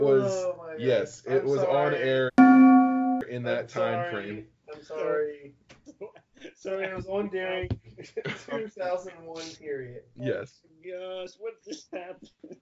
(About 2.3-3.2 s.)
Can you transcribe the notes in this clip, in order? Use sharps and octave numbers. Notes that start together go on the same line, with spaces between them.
C4